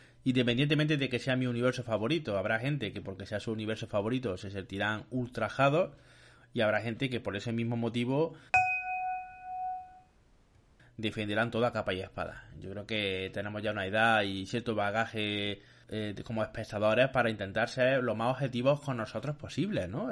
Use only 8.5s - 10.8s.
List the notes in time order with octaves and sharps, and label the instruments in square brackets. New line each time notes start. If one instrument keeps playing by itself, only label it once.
[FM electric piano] F#5 [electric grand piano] D#7